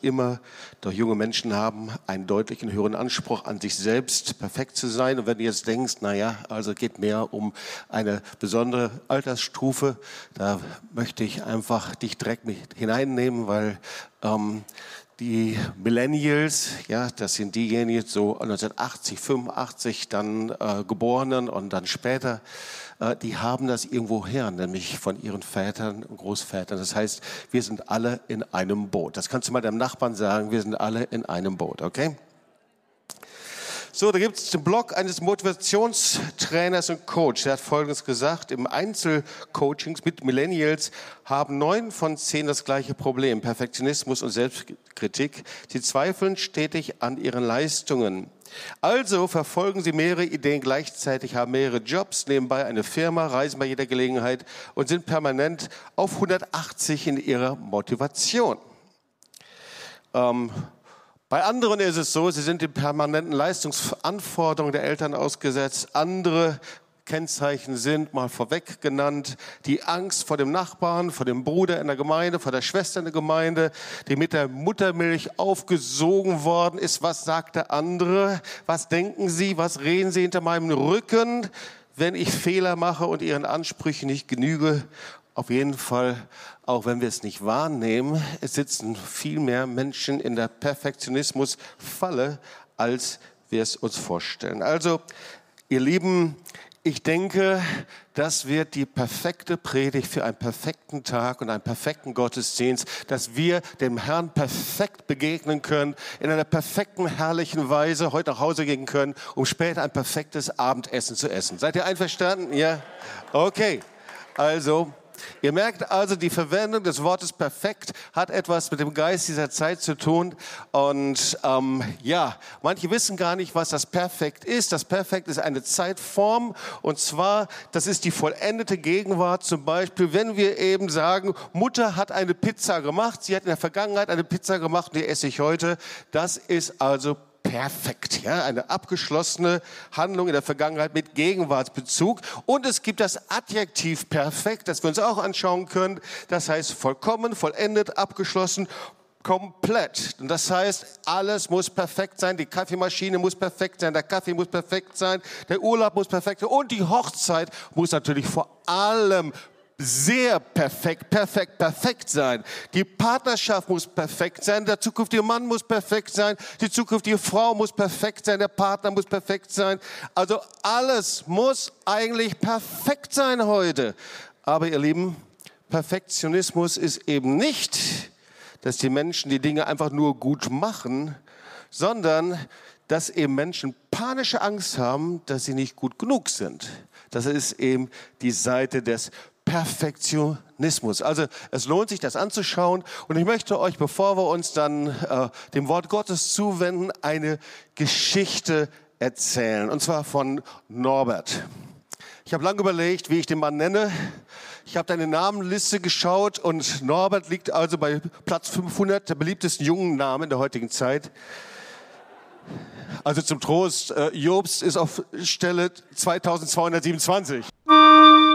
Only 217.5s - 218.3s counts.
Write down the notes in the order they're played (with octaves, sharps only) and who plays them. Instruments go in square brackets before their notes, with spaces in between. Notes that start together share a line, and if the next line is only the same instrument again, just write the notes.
[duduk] D#4 [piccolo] D6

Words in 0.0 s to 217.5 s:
immer, doch junge Menschen haben einen deutlichen höheren Anspruch an sich selbst, perfekt zu sein. Und wenn du jetzt denkst, na ja, also geht mehr um eine besondere Altersstufe, da möchte ich einfach dich direkt mit hineinnehmen, weil ähm, die Millennials, ja, das sind diejenigen so 1980, 85 dann äh, geborenen und dann später, äh, die haben das irgendwo her, nämlich von ihren Vätern und Großvätern. Das heißt, wir sind alle in einem Boot. Das kannst du mal deinem Nachbarn sagen, wir sind alle in einem Boot, okay? So, da gibt es den Blog eines Motivationstrainers und Coach. Der hat Folgendes gesagt. Im Einzelcoachings mit Millennials haben neun von zehn das gleiche Problem. Perfektionismus und Selbstkritik. Sie zweifeln stetig an ihren Leistungen. Also verfolgen sie mehrere Ideen gleichzeitig, haben mehrere Jobs, nebenbei eine Firma, reisen bei jeder Gelegenheit und sind permanent auf 180 in ihrer Motivation. Ähm, bei anderen ist es so, sie sind den permanenten Leistungsanforderungen der Eltern ausgesetzt. Andere Kennzeichen sind mal vorweg genannt. Die Angst vor dem Nachbarn, vor dem Bruder in der Gemeinde, vor der Schwester in der Gemeinde, die mit der Muttermilch aufgesogen worden ist. Was sagt der andere? Was denken sie? Was reden sie hinter meinem Rücken, wenn ich Fehler mache und ihren Ansprüchen nicht genüge? Auf jeden Fall, auch wenn wir es nicht wahrnehmen, es sitzen viel mehr Menschen in der Perfektionismusfalle, als wir es uns vorstellen. Also, ihr Lieben, ich denke, das wird die perfekte Predigt für einen perfekten Tag und einen perfekten Gottesdienst, dass wir dem Herrn perfekt begegnen können, in einer perfekten, herrlichen Weise heute nach Hause gehen können, um später ein perfektes Abendessen zu essen. Seid ihr einverstanden? Ja? Okay. Also, Ihr merkt also, die Verwendung des Wortes perfekt hat etwas mit dem Geist dieser Zeit zu tun. Und ähm, ja, manche wissen gar nicht, was das Perfekt ist. Das Perfekt ist eine Zeitform. Und zwar, das ist die vollendete Gegenwart. Zum Beispiel, wenn wir eben sagen, Mutter hat eine Pizza gemacht. Sie hat in der Vergangenheit eine Pizza gemacht und die esse ich heute. Das ist also perfekt. Ja, eine abgeschlossene Handlung in der Vergangenheit mit Gegenwartsbezug. Und es gibt das Adjektiv perfekt, das wir uns auch anschauen können. Das heißt vollkommen, vollendet, abgeschlossen, komplett. Und das heißt, alles muss perfekt sein. Die Kaffeemaschine muss perfekt sein. Der Kaffee muss perfekt sein. Der Urlaub muss perfekt sein. Und die Hochzeit muss natürlich vor allem sehr perfekt, perfekt, perfekt sein. Die Partnerschaft muss perfekt sein, der zukünftige Mann muss perfekt sein, die zukünftige Frau muss perfekt sein, der Partner muss perfekt sein. Also alles muss eigentlich perfekt sein heute. Aber ihr Lieben, Perfektionismus ist eben nicht, dass die Menschen die Dinge einfach nur gut machen, sondern dass eben Menschen panische Angst haben, dass sie nicht gut genug sind. Das ist eben die Seite des Perfektionismus. Also es lohnt sich, das anzuschauen. Und ich möchte euch, bevor wir uns dann äh, dem Wort Gottes zuwenden, eine Geschichte erzählen. Und zwar von Norbert. Ich habe lange überlegt, wie ich den Mann nenne. Ich habe deine Namenliste geschaut und Norbert liegt also bei Platz 500 der beliebtesten jungen Namen der heutigen Zeit. Also zum Trost, äh, Jobst ist auf Stelle 2227.